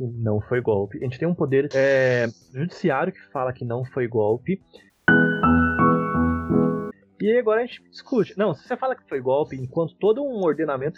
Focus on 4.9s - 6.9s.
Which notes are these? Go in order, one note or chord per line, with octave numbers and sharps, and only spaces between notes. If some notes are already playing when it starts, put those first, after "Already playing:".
E3 G#3 B3 F#6
E2 E6
E3 G#3 B3 C#6
E2
E3 G#3 B3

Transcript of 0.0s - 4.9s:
não foi golpe. A gente tem um poder é, judiciário que fala que não foi golpe.